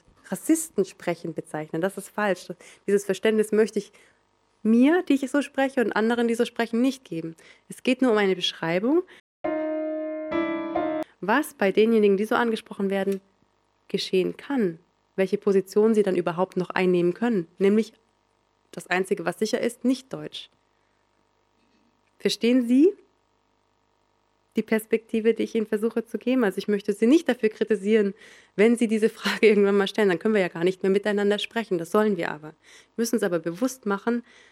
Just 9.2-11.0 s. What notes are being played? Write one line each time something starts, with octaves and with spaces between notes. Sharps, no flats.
D#4 F4
D4 E4
D#4 F4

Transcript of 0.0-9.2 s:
Rassistensprechen bezeichnen. Das ist falsch. Dieses Verständnis möchte ich mir, die ich so spreche, und anderen, die so sprechen, nicht geben. Es geht nur um eine Beschreibung,